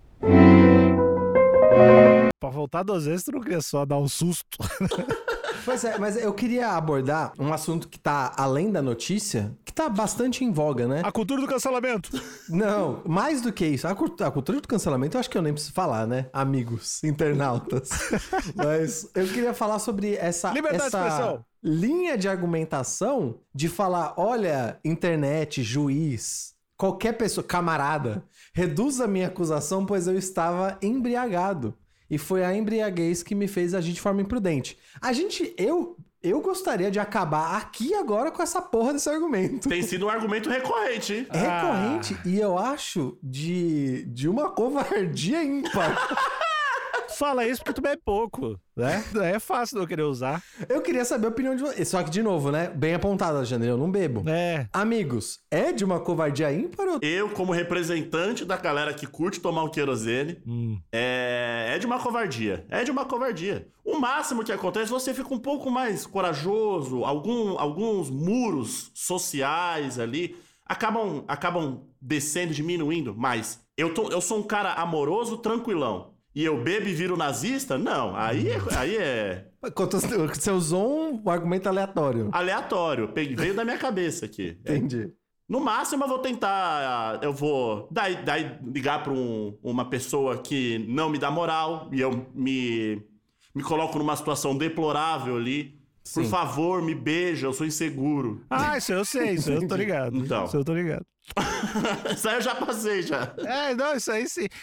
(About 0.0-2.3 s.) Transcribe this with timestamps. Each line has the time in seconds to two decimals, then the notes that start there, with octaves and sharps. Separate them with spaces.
0.23 F#2 F#3 C4 E4 A4
0.60 B4
0.98 B4
1.17 B4
1.35 C5
1.54 C5
1.62 D#5
1.71 B2 A3 C4 F#4 C5
1.80 D#5
1.89 C5
1.97 D#5
2.05 C5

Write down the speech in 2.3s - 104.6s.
Pra voltar duas vezes, tu não queria só dar um susto. Pois é, mas eu queria abordar um assunto que tá além da notícia, que tá bastante em voga, né? A cultura do cancelamento. Não, mais do que isso. A, a cultura do cancelamento eu acho que eu nem preciso falar, né? Amigos, internautas. Mas eu queria falar sobre essa, Liberdade de essa expressão. linha de argumentação de falar: olha, internet, juiz, qualquer pessoa, camarada, reduz a minha acusação, pois eu estava embriagado. E foi a embriaguez que me fez agir de forma imprudente. A gente, eu. Eu gostaria de acabar aqui agora com essa porra desse argumento. Tem sido um argumento recorrente, hein? Recorrente e eu acho de, de uma covardia ímpar. Fala isso porque tu bebe pouco, né? É fácil não querer usar. eu queria saber a opinião de vocês. Só que, de novo, né? Bem apontado, Alexandre, eu não bebo. É. Amigos, é de uma covardia ímpar ou... Eu, como representante da galera que curte tomar o querosene, Hum. é, é de uma covardia. É de uma covardia. O máximo que acontece, você fica um pouco mais corajoso, algum, alguns muros sociais ali acabam, acabam descendo, diminuindo, mas eu, tô, eu sou um cara amoroso, tranquilão. E eu bebo e viro nazista? Não, aí é, aí é Você usou um argumento aleatório. aleatório. Veio da minha cabeça aqui. É, Entendi. no máximo, eu vou tentar. Eu vou daí, daí ligar para uma pessoa que não me dá moral e eu me, me coloco numa situação deplorável ali. Por Sim. favor, me beija, eu sou inseguro. Ah, isso eu sei, isso eu tô ligado. Então. Isso eu tô ligado. Isso aí eu já passei já. É, não, isso aí sim.